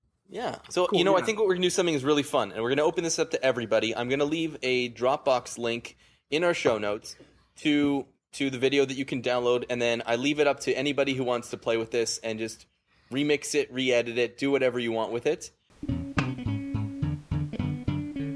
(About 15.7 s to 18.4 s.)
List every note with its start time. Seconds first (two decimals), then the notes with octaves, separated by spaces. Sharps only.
15.83 D4
15.89 E2 B2 C#4
16.17 E2 B2 D4
16.28 C#4
16.38 B3
16.45 G#2 C#4
16.74 G#2
17.02 E2 D3
17.31 E2 D3
17.53 A3
17.59 F#2 D3 B3
17.87 F#2 D3 D4
18.16 D3 C#4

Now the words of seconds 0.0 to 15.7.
Yeah. So you know, I think what we're gonna do something is really fun, and we're gonna open this up to everybody. I'm gonna leave a Dropbox link in our show notes to to the video that you can download, and then I leave it up to anybody who wants to play with this and just remix it, re-edit it, do whatever you want with it.